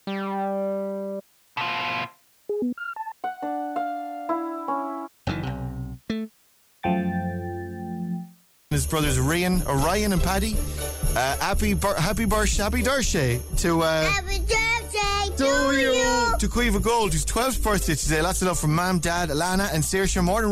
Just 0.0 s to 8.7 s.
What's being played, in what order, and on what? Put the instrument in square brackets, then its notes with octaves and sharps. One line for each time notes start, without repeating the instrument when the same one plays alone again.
[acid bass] G3
[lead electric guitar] B2 F4
[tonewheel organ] G#4
B3
F6
A5
[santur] F#5
D4
F5
E4
C#4
[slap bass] F#1 F#2 D#3 E3
B1 C3
A3
[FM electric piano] F#2 F3 A3 G5 A6